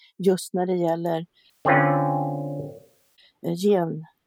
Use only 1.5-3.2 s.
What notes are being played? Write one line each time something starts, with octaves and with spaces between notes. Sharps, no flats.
D3 C4 C#4 F4 B4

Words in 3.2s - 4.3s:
gen,